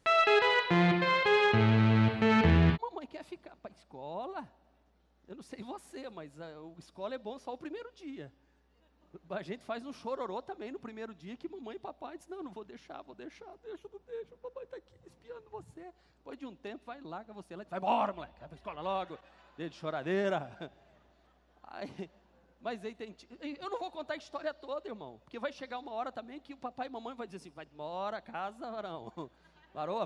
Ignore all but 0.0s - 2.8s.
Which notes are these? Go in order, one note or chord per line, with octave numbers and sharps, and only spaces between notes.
E5
G#4
B4
F3
C5
G#4
A2
A3
E2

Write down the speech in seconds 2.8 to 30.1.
mamãe quer ficar para a escola. Eu não sei você, mas a, a escola é bom só o primeiro dia. A gente faz um chororô também no primeiro dia que mamãe e papai dizem, não, não vou deixar, vou deixar, deixa, não deixa, papai está aqui espiando você. Depois de um tempo, vai, larga você lá, vai embora, moleque, vai para a escola logo, de choradeira. Mas aí tem, eu não vou contar a história toda, irmão, porque vai chegar uma hora também que o papai e mamãe vai dizer assim, vai embora, casa, varão. Varou,